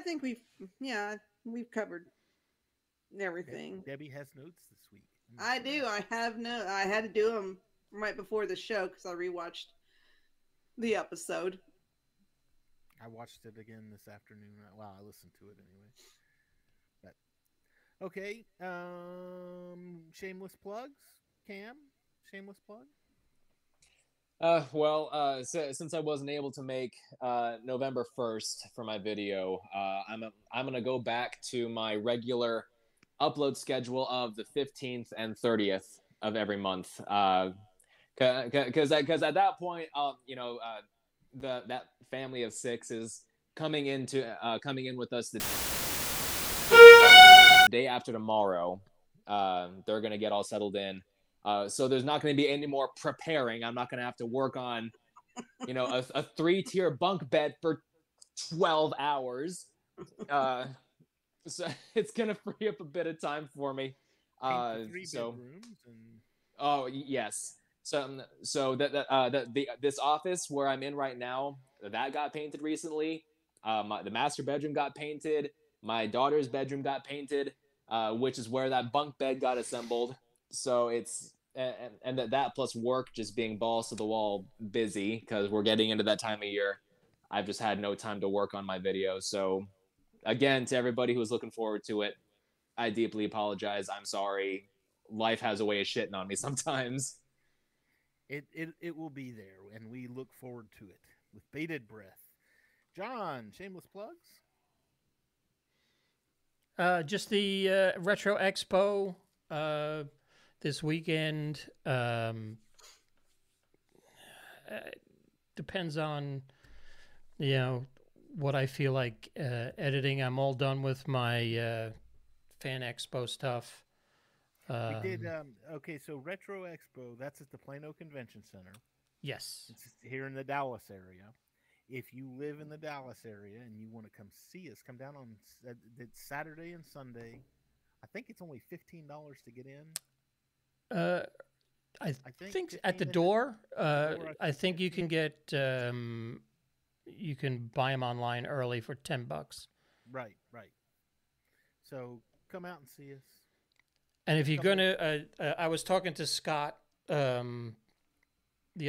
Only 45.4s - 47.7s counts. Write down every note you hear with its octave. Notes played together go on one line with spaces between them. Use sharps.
A#4
F#5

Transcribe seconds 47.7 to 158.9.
day after tomorrow. Uh, they're gonna get all settled in. Uh, so there's not going to be any more preparing. I'm not going to have to work on you know, a, a three tier bunk bed for 12 hours. Uh, so it's going to free up a bit of time for me. Uh, so, bedrooms and oh, yes. So, so that, that, uh, the, the, this office where I'm in right now, that got painted recently. Uh, my, the master bedroom got painted. My daughter's bedroom got painted, uh, which is where that bunk bed got assembled. So it's and and that that plus work just being balls to the wall busy because we're getting into that time of year. I've just had no time to work on my videos. So again, to everybody who was looking forward to it, I deeply apologize. I'm sorry. Life has a way of shitting on me sometimes. it, it it will be there, and we look forward to it with bated breath. John, shameless plugs. Uh, just the uh, Retro Expo uh, this weekend. Um, uh, depends on, you know, what I feel like uh, editing. I'm all done with my uh, Fan Expo stuff. We did Um, um, okay. So Retro Expo, that's at the Plano Convention Center. yes. It's here in the Dallas area. If you live in the Dallas area and you want to come see us, come down on uh, it's Saturday and Sunday. I think it's only fifteen dollars to get in. Uh, I, I think think at the door. Uh, door, I I think you can get um, you can buy them online early for ten bucks. Right, right. So come out and see us. And if you're gonna, uh, uh, I was talking to Scott um, the